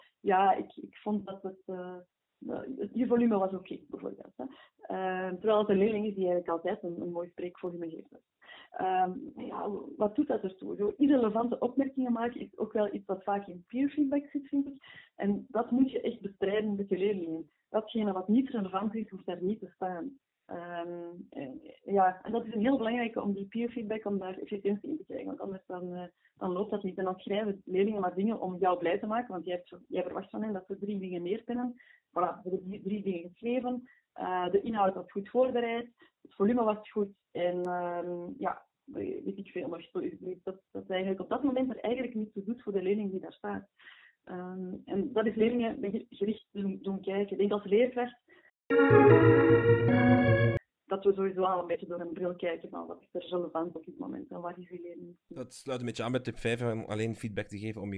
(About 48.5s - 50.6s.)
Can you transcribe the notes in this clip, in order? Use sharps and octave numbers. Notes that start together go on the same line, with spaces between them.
C#4 A#4
A#2 G#4
E4 A#4
C#4
A#2
A#2
B3 C#5
A#2
C#5
A#2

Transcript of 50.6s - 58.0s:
dat we sowieso al een beetje door een bril kijken van wat is er relevant op dit moment en wat is die leerling. Dat sluit een beetje aan met tip 5 om alleen feedback te geven om je